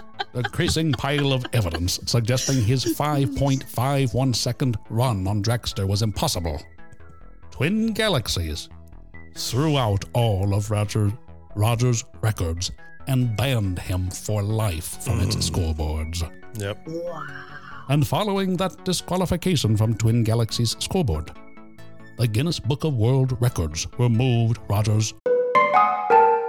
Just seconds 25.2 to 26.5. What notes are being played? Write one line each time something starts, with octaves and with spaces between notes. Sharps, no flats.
B4
D5 C6 C7
F#5 G#5 D#6
A#4 G5 A5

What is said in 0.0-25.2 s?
increasing pile of evidence suggesting his 5.51 second run on Dragster was impossible. Twin Galaxies threw out all of Roger, Roger's records and banned him for life from its hmm. scoreboards. Yep. Wow. And following that disqualification from Twin Galaxies scoreboard, the Guinness Book of World Records removed Rogers'